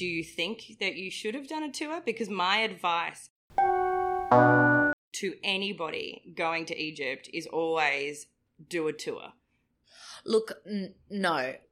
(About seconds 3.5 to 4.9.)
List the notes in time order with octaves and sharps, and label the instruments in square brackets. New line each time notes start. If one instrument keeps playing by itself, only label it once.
[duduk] F#4 [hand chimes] G5
[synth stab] B2 [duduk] D4